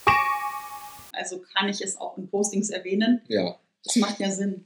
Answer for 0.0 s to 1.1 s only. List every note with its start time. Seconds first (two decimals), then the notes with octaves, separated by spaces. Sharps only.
0.07 G#5 C#6 D6 A#6 D7 E7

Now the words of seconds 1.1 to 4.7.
Also kann ich es auch in Postings erwähnen. Ja. Das macht ja Sinn.